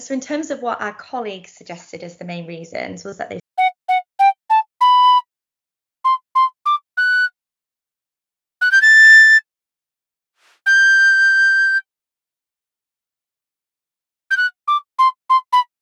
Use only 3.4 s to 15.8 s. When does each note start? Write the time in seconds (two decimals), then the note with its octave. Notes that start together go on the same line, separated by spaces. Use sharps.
3.58 F#5
3.89 F#5
4.19 G5
4.50 A5
4.81 B5
6.05 C6
6.35 C6
6.66 D6
6.97 F#6
8.61 F#6
8.72 G6
8.82 A6
10.66 G6
14.31 G6
14.37 F#6
14.68 D6
14.99 C6
15.30 C6
15.53 B5